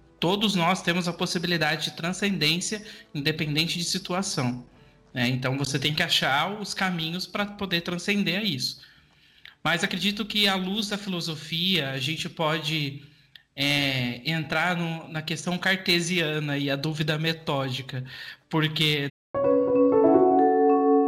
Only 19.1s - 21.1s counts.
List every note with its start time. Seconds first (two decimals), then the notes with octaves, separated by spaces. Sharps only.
19.34 C#5
19.44 C#4 B4
19.67 B4
19.75 C#4
19.92 A4
20.04 E4 F#5
20.14 F#4
20.39 A4
20.70 C#4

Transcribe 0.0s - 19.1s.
todos nós temos a possibilidade de transcendência, independente de situação. Né? Então você tem que achar os caminhos para poder transcender isso. Mas acredito que à luz da filosofia a gente pode é, entrar no, na questão cartesiana e a dúvida metódica, porque